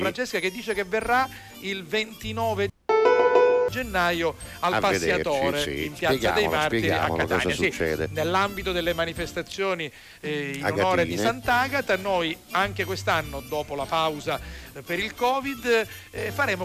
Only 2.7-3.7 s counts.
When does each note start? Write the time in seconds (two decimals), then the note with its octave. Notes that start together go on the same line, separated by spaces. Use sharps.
2.89 A4
3.05 B4
3.19 B4
3.35 B4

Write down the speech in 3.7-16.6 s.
gennaio al A Passiatore vederci, sì. in Piazza dei Martiri a Catania. Sì, nell'ambito delle manifestazioni eh, in Agatine. onore di Sant'Agata, noi anche quest'anno, dopo la pausa eh, per il Covid, eh, faremo